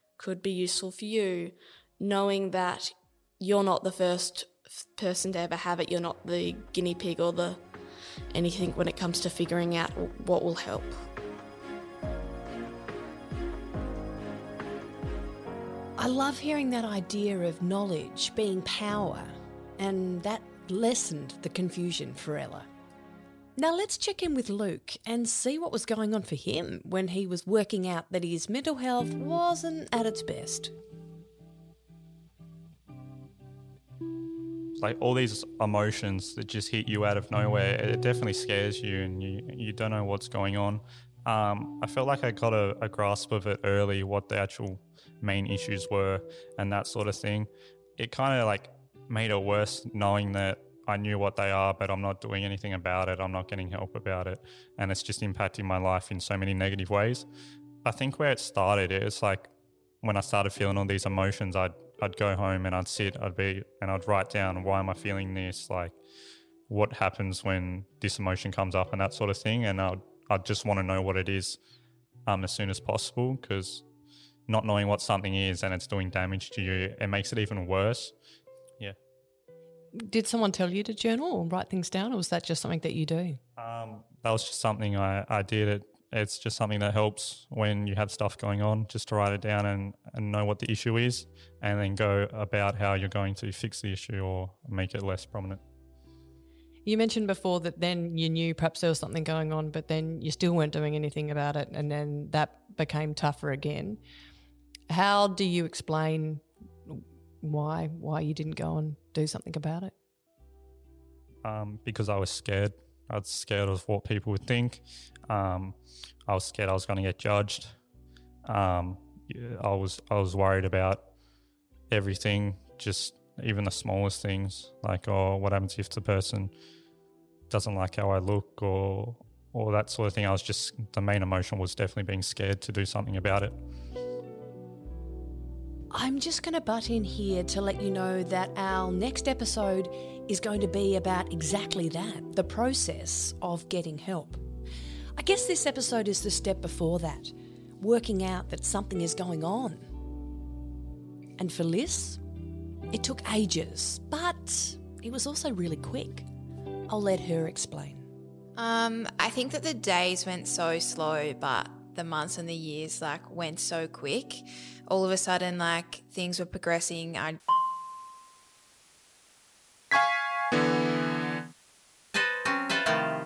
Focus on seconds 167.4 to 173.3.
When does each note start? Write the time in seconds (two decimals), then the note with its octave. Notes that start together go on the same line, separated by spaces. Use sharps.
167.49 C6
169.91 F5 G#5 C#6 G#6 B6
170.52 D3 E3 B3
172.14 A4 B4 C5 D#5 A5
172.45 F#3 C4 C#4
172.69 F4 A4 B4 C5 E5
172.86 C3 D#3 F3 A3 E4 F4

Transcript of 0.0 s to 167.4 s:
could be useful for you, knowing that you're not the first person to ever have it, you're not the guinea pig or the anything when it comes to figuring out what will help. I love hearing that idea of knowledge being power, and that lessened the confusion for Ella. Now let's check in with Luke and see what was going on for him when he was working out that his mental health wasn't at its best. Like all these emotions that just hit you out of nowhere, it definitely scares you and you, you don't know what's going on. Um, I felt like I got a, a grasp of it early, what the actual main issues were and that sort of thing. It kind of like made it worse knowing that I knew what they are, but I'm not doing anything about it. I'm not getting help about it. And it's just impacting my life in so many negative ways. I think where it started, it's like when I started feeling all these emotions, I'd, I'd go home and I'd sit, I'd be, and I'd write down, why am I feeling this? Like, what happens when this emotion comes up and that sort of thing. And I'd, I'd just want to know what it is um, as soon as possible because not knowing what something is and it's doing damage to you, it makes it even worse. Yeah. Did someone tell you to journal or write things down, or was that just something that you do? Um, that was just something I, I did. It, it's just something that helps when you have stuff going on, just to write it down and, and know what the issue is, and then go about how you're going to fix the issue or make it less prominent. You mentioned before that then you knew perhaps there was something going on, but then you still weren't doing anything about it, and then that became tougher again. How do you explain why why you didn't go and do something about it? Um, because I was scared. I was scared of what people would think. Um, I was scared I was going to get judged. Um, I was I was worried about everything, just even the smallest things, like oh, what happens if the person doesn't like how I look, or or that sort of thing. I was just the main emotion was definitely being scared to do something about it. I'm just going to butt in here to let you know that our next episode is going to be about exactly that the process of getting help. I guess this episode is the step before that, working out that something is going on. And for Liz, it took ages, but it was also really quick. I'll let her explain. Um, I think that the days went so slow, but the months and the years like went so quick all of a sudden, like things were progressing. I'd